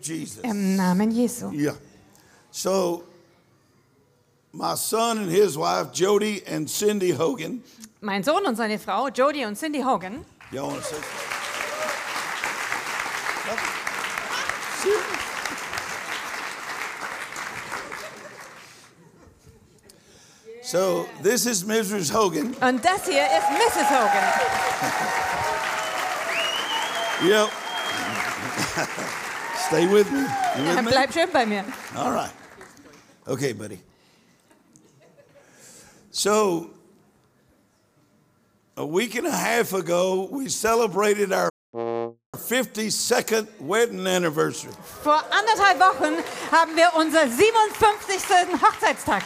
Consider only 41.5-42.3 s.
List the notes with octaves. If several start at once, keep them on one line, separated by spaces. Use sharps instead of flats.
A#2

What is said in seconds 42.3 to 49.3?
52nd wedding anniversary. Vor anderthalb Wochen haben wir unser 57. Hochzeitstag